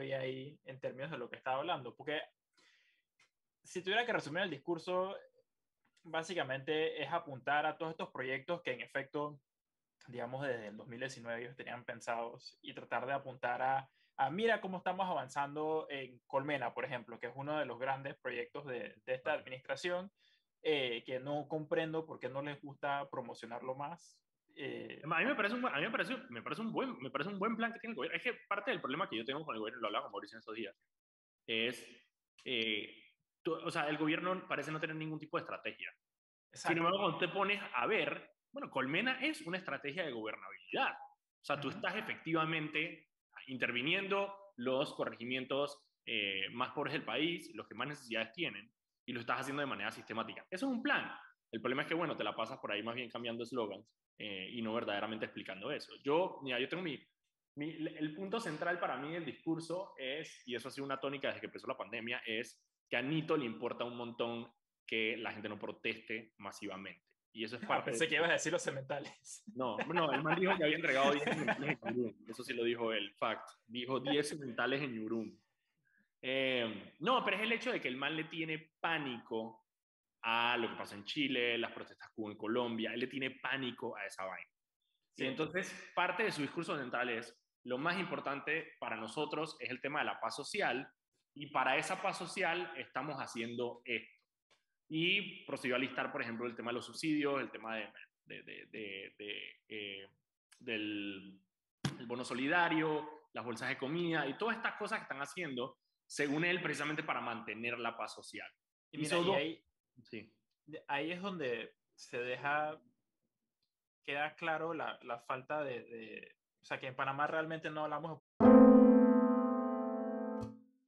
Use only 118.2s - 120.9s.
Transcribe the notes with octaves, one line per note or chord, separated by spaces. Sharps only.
A3 B3 C4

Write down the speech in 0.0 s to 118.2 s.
había ahí en términos de lo que estaba hablando. Porque si tuviera que resumir el discurso, básicamente es apuntar a todos estos proyectos que en efecto, digamos, desde el 2019 ellos tenían pensados y tratar de apuntar a a mira cómo estamos avanzando en Colmena, por ejemplo, que es uno de los grandes proyectos de, de esta administración, eh, que no comprendo por qué no les gusta promocionarlo más. Eh, a mí me parece un, a mí me parece, me parece un buen, me parece un buen plan que tiene el gobierno. Es que parte del problema que yo tengo con el gobierno, lo hablaba con Mauricio en estos días, es, eh, o sea, el gobierno parece no tener ningún tipo de estrategia. Sin embargo, cuando te pones a ver, bueno, Colmena es una estrategia de gobernabilidad. O sea, tú estás efectivamente interviniendo los corregimientos eh, más pobres del país, los que más necesidades tienen, y lo estás haciendo de manera sistemática. Eso es un plan. El problema es que, bueno, te la pasas por ahí más bien cambiando eslogans eh, y no verdaderamente explicando eso. Yo, mira, yo tengo mi, el punto central para mí del discurso es, y eso ha sido una tónica desde que empezó la pandemia, es que a Nito le importa un montón que la gente no proteste masivamente. Y eso es ah, parte. pensé que ibas a decir los cementales. No, no, el man dijo que había entregado 10 cementales en Yurum. Eso sí lo dijo él, fact. Dijo 10 cementales en Yurum. Eh, no, pero es el hecho de que el man le tiene pánico a lo que pasa en Chile, las protestas que hubo en Colombia. Él le tiene pánico a esa vaina. Sí. Entonces, parte de su discurso central es, lo más importante para nosotros es el tema de la paz social y para esa paz social estamos haciendo esto y procedió a listar, por ejemplo, el tema de los subsidios, el tema de, eh, del bono solidario, las bolsas de comida y todas estas cosas que están haciendo, según él, precisamente para mantener la paz social. Y, mira, ahí, sí. ahí es donde se deja, queda claro la, la falta de, o sea, que en Panamá realmente no hablamos de